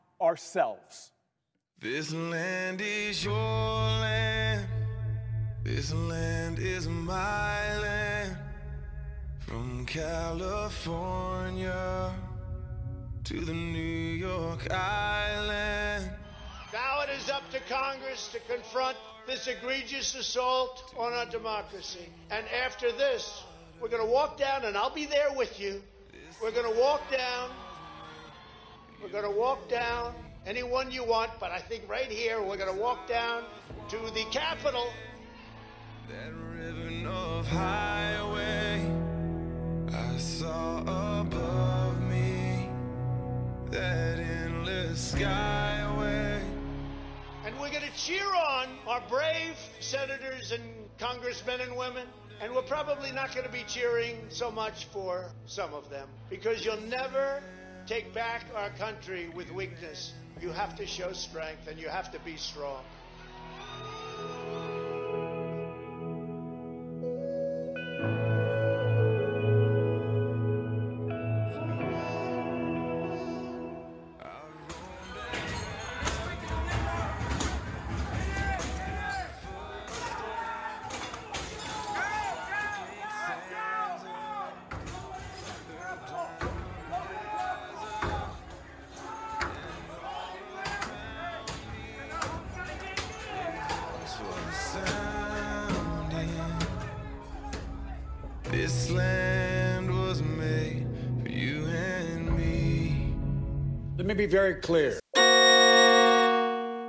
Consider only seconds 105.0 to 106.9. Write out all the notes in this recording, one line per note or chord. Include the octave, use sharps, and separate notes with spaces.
A#3 F#4 C5 A#6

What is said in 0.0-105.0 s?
ourselves. This land is your land. This land is my land. From California to the New York Island. Now it is up to Congress to confront this egregious assault on our democracy. And after this, we're going to walk down, and I'll be there with you. We're going to walk down. We're going to walk down anyone you want, but I think right here we're going to walk down to the Capitol. That ribbon of highway saw above me that endless skyway. And we're going to cheer on our brave senators and congressmen and women. And we're probably not going to be cheering so much for some of them because you'll never take back our country with weakness. You have to show strength and you have to be strong. Be very clear.